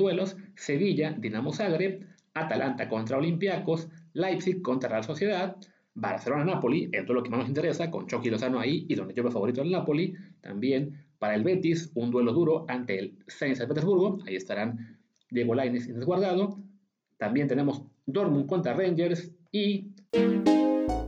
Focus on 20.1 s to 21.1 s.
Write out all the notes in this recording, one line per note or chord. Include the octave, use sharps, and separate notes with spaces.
G3 G#3 A#3 E4 A#4
C4 D#4 G#4 C5 D#5 G#5
A1 F#5